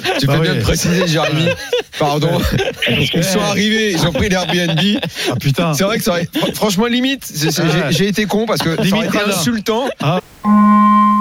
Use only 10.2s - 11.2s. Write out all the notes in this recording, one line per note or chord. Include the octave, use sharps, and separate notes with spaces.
G#3 C6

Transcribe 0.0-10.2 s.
Tu Bah peux bien oui. le préciser, Jérémy. Pardon. Ils sont arrivés, ils ont pris l'Airbnb. Ah putain. C'est vrai que ça aurait, fr- franchement, limite, j'ai- été con parce que ça aurait Limite été insultant Ah.